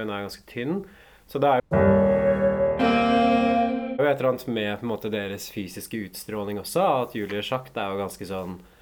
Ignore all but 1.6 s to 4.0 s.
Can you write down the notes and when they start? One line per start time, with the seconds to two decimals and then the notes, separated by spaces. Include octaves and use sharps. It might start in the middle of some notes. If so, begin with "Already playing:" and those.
1.71 D#1 C2 C#5
2.79 A#3 C4 F5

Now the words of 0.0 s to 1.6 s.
Hun er ganske tynn. Så det er